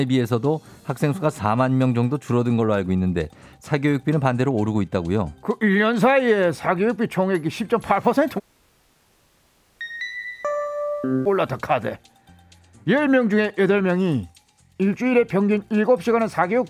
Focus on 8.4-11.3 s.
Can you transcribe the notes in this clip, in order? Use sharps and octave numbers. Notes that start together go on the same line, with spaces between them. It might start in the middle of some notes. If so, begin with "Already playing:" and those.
A#6
B6
D5
C3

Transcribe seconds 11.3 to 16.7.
올랐다 카드. 10명 중에 8명이 일주일에 평균 7시간은 사교육